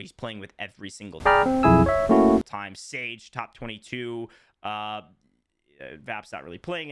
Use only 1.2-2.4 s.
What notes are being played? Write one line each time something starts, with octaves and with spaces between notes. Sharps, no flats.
G#4 D5 G5 A#5 B5 F6
C4
B1 F2 E4 G#4 G#5 E6
C#5 E5
A3 A#3 C#4 E4 F#4